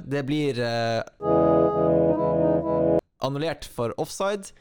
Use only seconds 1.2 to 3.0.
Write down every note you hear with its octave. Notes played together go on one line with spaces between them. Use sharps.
E2 C#3 E3 G#3 G#4
E2 C#3 E3 G#3
D#4
E2 C#3 E3 G#3 E4
D#4
E2 C#3 E3 G#3 E4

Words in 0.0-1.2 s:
Det blir eh,